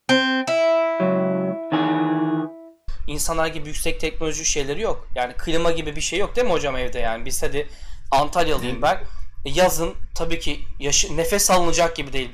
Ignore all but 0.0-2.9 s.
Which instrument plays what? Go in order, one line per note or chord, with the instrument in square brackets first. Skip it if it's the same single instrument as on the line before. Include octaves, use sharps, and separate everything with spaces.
[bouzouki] C4
E4
[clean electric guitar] C#2 F#3
D#3 E3 G#4